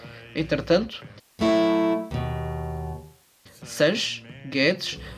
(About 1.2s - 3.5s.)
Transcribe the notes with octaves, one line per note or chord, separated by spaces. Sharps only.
B2 F#3 A3 E4
D#2 B2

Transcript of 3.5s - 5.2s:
Sanches, Guedes,